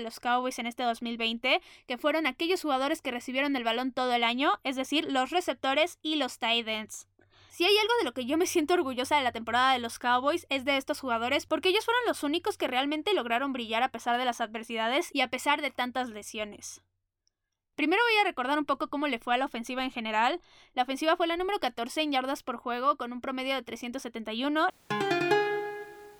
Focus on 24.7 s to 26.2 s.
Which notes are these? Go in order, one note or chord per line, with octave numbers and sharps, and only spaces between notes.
G#3
G4
F4
F4
G#4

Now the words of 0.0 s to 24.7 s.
los Cowboys en este 2020, que fueron aquellos jugadores que recibieron el balón todo el año, es decir, los receptores y los tight ends. Si hay algo de lo que yo me siento orgullosa de la temporada de los Cowboys es de estos jugadores porque ellos fueron los únicos que realmente lograron brillar a pesar de las adversidades y a pesar de tantas lesiones. Primero voy a recordar un poco cómo le fue a la ofensiva en general. La ofensiva fue la número 14 en yardas por juego con un promedio de 371,